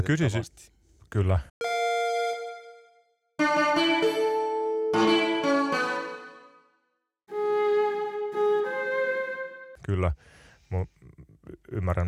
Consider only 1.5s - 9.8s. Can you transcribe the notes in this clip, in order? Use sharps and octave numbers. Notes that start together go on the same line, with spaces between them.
A#4 F5
D4
D4
E4
A4
G#2
E4
C#4
B3
G#4
G#4
C5